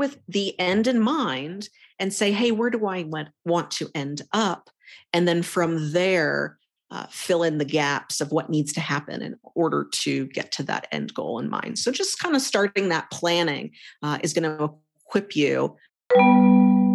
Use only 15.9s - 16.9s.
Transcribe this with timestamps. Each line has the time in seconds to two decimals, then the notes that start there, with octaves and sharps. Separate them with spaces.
16.10 B4
16.15 G3
16.19 B3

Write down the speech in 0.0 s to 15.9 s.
with the end in mind and say hey where do i want to end up? And then from there uh, fill in the gaps of what needs to happen in order to get to that end goal in mind. So, just kind of starting that planning uh, is going to equip you